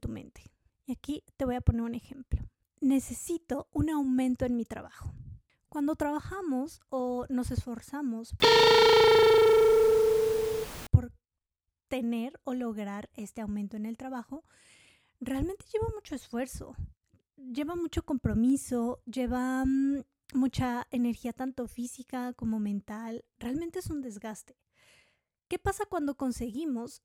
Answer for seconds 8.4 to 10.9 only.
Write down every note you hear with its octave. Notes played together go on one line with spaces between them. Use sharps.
A4 A#4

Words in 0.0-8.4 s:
tu mente. Y aquí te voy a poner un ejemplo. Necesito un aumento en mi trabajo. Cuando trabajamos o nos esforzamos